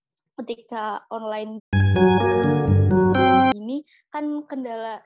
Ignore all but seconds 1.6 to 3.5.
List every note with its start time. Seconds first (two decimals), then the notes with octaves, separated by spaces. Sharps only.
1.73 G2 G#5
1.96 F#3 G#5
2.20 A#3
2.44 D3
2.68 G2
2.91 F#3
3.15 C4 G5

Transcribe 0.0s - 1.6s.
ketika online